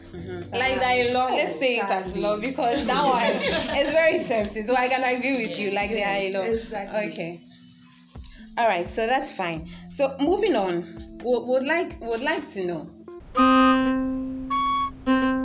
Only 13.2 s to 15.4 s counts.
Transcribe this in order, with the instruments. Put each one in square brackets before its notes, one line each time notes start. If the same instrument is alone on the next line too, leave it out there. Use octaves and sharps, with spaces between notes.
[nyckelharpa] C4 [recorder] D#6
[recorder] C#6
[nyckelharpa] C4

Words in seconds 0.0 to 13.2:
mhm. sand. Like that law, Oh, let's say it as law because that one is very tempting. So I can agree with you. Like the Yes, law. Exactly. Okay. All right, so that's fine. So moving on, would, would like would like to know.